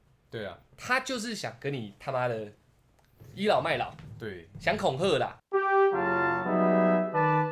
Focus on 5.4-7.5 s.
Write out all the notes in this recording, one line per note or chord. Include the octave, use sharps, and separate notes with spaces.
G4
F#1 C#3 F#3 F4 F5 A5
F#3 G3 B3 D#4 G#4 E5
D#3 B4 D5 A5